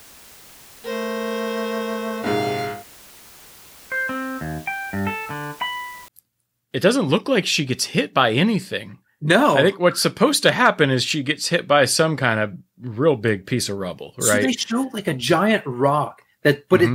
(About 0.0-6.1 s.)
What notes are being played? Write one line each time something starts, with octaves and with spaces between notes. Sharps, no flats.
A3 A#4 C5
A#1 G#2 C3 F5
C5
C4
D#2
G5
G2
A4
D3
B5